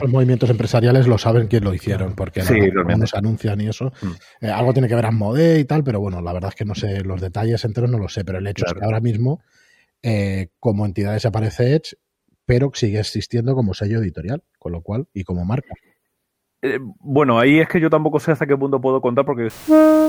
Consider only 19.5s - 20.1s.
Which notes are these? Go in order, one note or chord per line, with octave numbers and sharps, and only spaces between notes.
D#4